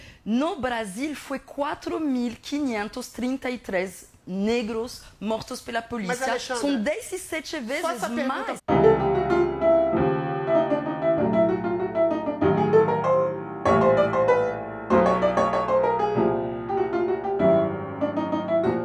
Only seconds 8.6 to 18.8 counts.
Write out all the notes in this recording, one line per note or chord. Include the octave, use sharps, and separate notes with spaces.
C#2 C3 E3 G3 D#4
A4
G4
F#4
F4
E4
D#2 C#3 F3
E4
D#4
D4
D#4
E4
B1 A2 F#3 D4
E4
F#4
F4
F#4
E4
D#4
D4
A1 G2 D#3 F#3 D#4
G#4
A4
A#4
C5
A#1 A2 E3 G3 C#5
C5
D5
C5
B4
B1 B2 F#3 C5
C#5
D5
C#5
C#5
C5
A#4
G#4
C2 A#2 F3
G4
F#4
F4
F#4
G4
G#1 F#2 D#3 G3 E4
D4
D#4
D#4
E4
A#2 F3 F#4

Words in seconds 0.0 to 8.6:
No Brasil, foi 4.533 negros mortos pela polícia. São 17 vezes Só essa pergunta mais.